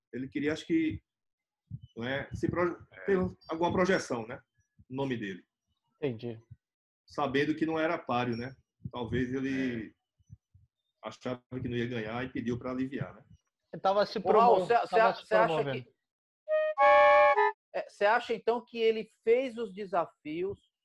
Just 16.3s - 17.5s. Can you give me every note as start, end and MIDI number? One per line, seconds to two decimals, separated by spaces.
16.48 16.69 75
16.78 17.32 74
16.78 17.32 80
16.78 17.32 85
17.35 17.46 68
17.35 17.46 81
17.35 17.46 83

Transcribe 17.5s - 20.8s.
você acha então que ele fez os desafios?